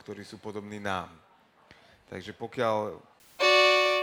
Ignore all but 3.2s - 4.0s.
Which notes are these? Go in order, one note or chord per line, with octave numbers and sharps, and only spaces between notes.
F#4 D5